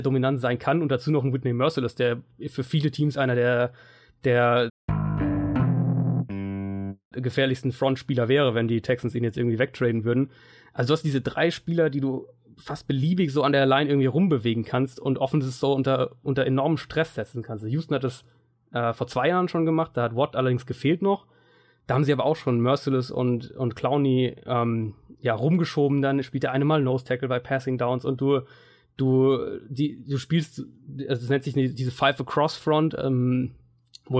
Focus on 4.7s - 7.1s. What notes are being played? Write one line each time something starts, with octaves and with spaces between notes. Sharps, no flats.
G#1
G#1 F#2 D4
B2 E3 F3 C4
G2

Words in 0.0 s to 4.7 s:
dominant sein kann und dazu noch ein Whitney Merciless, der für viele Teams einer der, der